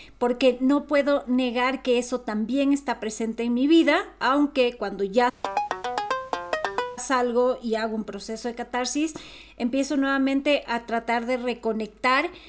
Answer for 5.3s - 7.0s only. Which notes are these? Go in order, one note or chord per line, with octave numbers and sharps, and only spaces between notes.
G3
G#5
F#3
B3
G#4
C5
F3
D#5
G3
B4